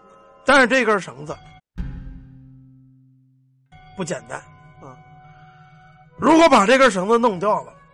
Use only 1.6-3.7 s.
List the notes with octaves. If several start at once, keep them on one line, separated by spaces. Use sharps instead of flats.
C3 C4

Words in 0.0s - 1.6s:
但是这根绳子